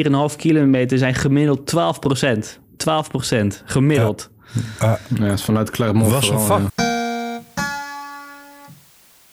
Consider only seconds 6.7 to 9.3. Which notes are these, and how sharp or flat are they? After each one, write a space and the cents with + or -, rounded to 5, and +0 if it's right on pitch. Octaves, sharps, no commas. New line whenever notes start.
A#3 +15 G5 -20
C#4 +45 G#5 +40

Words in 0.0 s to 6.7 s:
4,5 kilometer zijn gemiddeld 12% 12% gemiddeld. Ja, dat is vanuit Clermont was een va- ja.